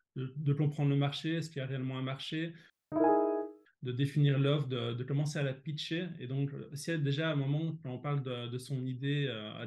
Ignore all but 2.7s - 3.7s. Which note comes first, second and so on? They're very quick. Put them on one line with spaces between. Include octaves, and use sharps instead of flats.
D#4 E4 A#4 G#5 G#4